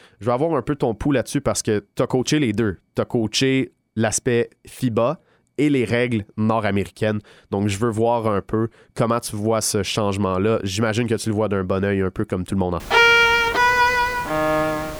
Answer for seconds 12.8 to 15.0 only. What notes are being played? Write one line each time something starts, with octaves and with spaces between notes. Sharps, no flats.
A#4
B4
D#3